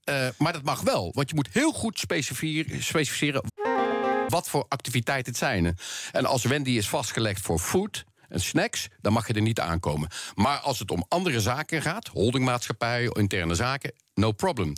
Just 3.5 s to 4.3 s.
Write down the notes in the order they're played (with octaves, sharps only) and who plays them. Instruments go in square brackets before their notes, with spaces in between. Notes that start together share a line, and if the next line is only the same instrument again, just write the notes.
[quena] G#4
[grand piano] C4 [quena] A#4
[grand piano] A#3 [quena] G4
[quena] G#4
[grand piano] A#3
[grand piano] C4 [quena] G4
[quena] G#4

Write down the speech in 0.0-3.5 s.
Eh, maar dat mag wel, want je moet heel goed specificeren...